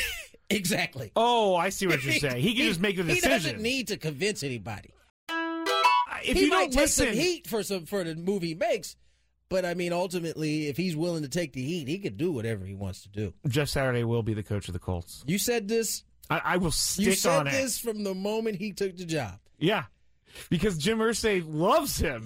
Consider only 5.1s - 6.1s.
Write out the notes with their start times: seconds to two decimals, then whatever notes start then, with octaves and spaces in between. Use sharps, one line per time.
5.29 E4
5.66 G4 B4 E5 G#5
5.84 A5 B5 C#6 F#6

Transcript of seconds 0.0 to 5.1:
exactly. Oh, I see what you're saying. He can just make the decision. He doesn't need to convince anybody.